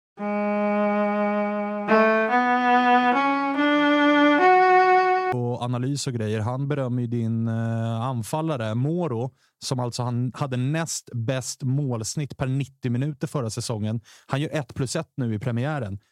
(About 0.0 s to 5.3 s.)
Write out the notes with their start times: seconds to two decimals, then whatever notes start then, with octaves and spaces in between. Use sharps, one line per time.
0.19 G#3
1.88 A3
2.30 B3
3.14 C#4
3.56 D4
4.40 F#4